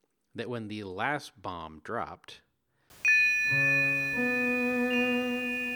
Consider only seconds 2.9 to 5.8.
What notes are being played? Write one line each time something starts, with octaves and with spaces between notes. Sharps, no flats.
A6 D#7
C#3
B3
D#7 F7